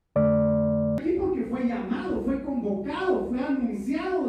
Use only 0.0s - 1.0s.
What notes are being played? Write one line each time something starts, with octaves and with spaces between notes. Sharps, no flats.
F2 D3 A3 D5